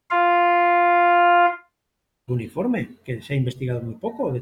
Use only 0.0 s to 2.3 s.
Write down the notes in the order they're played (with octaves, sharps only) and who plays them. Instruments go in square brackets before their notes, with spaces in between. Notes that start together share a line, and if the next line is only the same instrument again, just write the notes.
[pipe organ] F4 F5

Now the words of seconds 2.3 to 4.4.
cuneiforme, que se ha investigado muy poco de